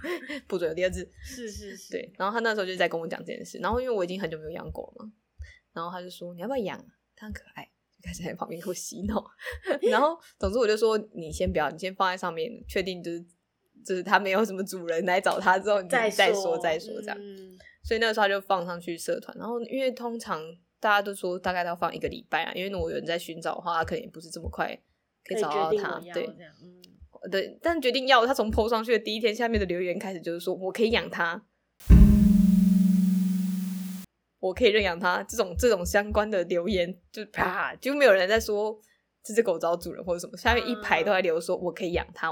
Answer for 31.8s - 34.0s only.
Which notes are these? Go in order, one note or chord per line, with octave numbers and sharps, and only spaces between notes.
F#3 G#3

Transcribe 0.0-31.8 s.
不准有第二次。是是是，对。然后他那时候就在跟我讲这件事，然后因为我已经很久没有养狗了嘛，然后他就说你要不要养？它很可爱。开始在旁边给我洗脑，然后总之我就说你先不要，你先放在上面，确定就是就是它没有什么主人来找它之后，你再说再说再说这样。嗯、所以那个时候他就放上去社团，然后因为通常大家都说大概都要放一个礼拜啊，因为如果有人在寻找的话，他可能也不是这么快可以找到它。对，嗯、对，但决定要他从 PO 上去的第一天，下面的留言开始就是说我可以养它，